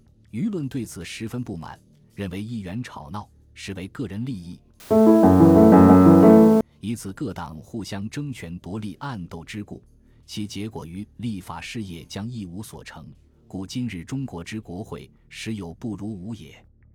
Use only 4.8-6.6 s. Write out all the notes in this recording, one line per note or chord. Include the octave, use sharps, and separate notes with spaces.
A3
E4
F#2
E3
A3
F#2
F#2
E3
A3